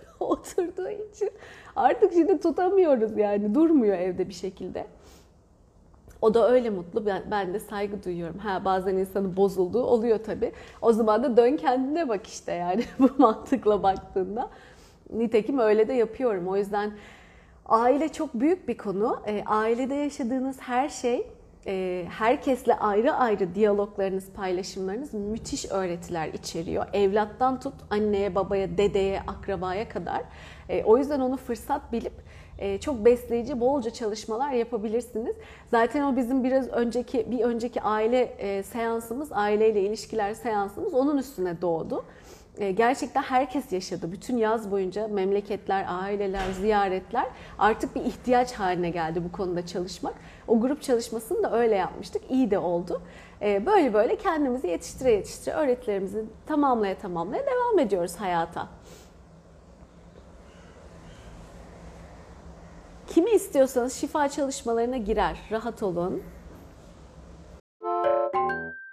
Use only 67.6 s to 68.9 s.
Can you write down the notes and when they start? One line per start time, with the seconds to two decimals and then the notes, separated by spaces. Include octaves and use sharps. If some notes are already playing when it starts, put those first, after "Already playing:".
67.83 F4 A4
68.04 C#5 D5
68.33 E2 F#4 G5 C6
68.49 G6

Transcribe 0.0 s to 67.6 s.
oturduğu için artık şimdi tutamıyoruz yani. Durmuyor evde bir şekilde. O da öyle mutlu. Ben, ben de saygı duyuyorum. Ha bazen insanın bozulduğu oluyor tabii. O zaman da dön kendine bak işte yani bu mantıkla baktığında. Nitekim öyle de yapıyorum. O yüzden aile çok büyük bir konu. E, ailede yaşadığınız her şey e, herkesle ayrı ayrı diyaloglarınız, paylaşımlarınız müthiş öğretiler içeriyor. Evlattan tut anneye, babaya, dedeye, akrabaya kadar. E, o yüzden onu fırsat bilip çok besleyici, bolca çalışmalar yapabilirsiniz. Zaten o bizim biraz önceki bir önceki aile e, seansımız, aileyle ilişkiler seansımız onun üstüne doğdu. E, gerçekten herkes yaşadı. Bütün yaz boyunca memleketler, aileler, ziyaretler artık bir ihtiyaç haline geldi bu konuda çalışmak. O grup çalışmasını da öyle yapmıştık. İyi de oldu. Böyle böyle kendimizi yetiştire yetiştire öğretilerimizi tamamlaya tamamlaya devam ediyoruz hayata. Kimi istiyorsanız şifa çalışmalarına girer. Rahat olun.